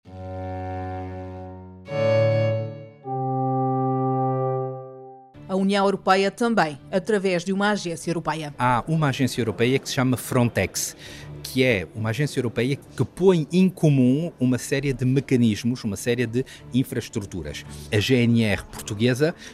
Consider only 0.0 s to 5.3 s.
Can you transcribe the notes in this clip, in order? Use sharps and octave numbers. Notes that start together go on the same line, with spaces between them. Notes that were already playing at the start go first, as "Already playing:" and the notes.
F#2
A2 D3 C#5
C3 G4